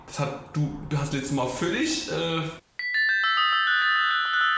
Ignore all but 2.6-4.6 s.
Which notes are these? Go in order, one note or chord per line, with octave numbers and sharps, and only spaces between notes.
B6
A6
G6
E6
D#6
E6
F#6
A6
G6
F#6
E6
F#6
E6